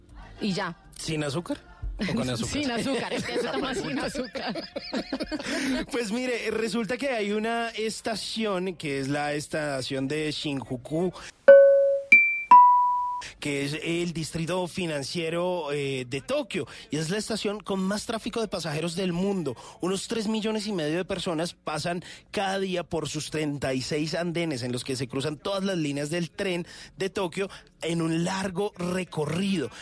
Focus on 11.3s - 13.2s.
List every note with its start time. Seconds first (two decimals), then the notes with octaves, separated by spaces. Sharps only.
11.48 C#5
12.12 D7
12.51 B5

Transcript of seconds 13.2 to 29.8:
que es el distrito financiero eh, de Tokio, y es la estación con más tráfico de pasajeros del mundo. Unos 3 millones y medio de personas pasan cada día por sus 36 andenes en los que se cruzan todas las líneas del tren de Tokio en un largo recorrido.